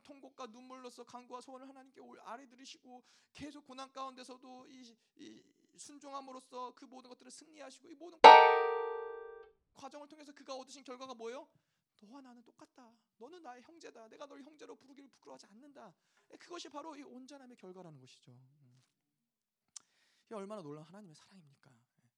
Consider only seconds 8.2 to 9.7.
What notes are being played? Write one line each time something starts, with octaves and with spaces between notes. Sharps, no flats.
G4 A4 A#4 D#5 F#5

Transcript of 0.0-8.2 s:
통곡과 눈물로서 간구와 소원을 하나님께 아래 들으시고 계속 고난 가운데서도 이, 이 순종함으로써 그 모든 것들을 승리하시고 이 모든